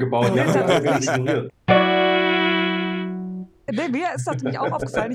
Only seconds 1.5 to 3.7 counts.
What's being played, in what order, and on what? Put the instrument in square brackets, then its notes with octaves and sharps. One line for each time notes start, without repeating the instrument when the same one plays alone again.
[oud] F#3 D5 [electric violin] E4 F#4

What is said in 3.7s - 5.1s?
nee, mir ist das nämlich auch aufgefallen.